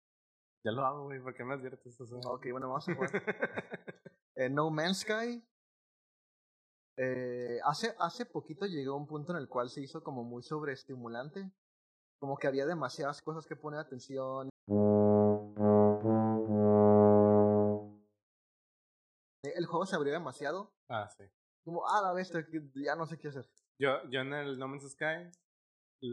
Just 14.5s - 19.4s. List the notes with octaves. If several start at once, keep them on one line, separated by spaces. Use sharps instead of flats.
G#2
G#2
A2
G#2